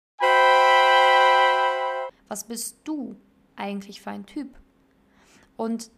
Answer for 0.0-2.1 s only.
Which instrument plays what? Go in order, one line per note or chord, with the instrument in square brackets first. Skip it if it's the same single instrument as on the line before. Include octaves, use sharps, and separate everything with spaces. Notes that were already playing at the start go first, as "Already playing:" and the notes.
[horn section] F#4 C5 E5 G5 B5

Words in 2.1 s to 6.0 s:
Was bist du eigentlich für ein Typ? Und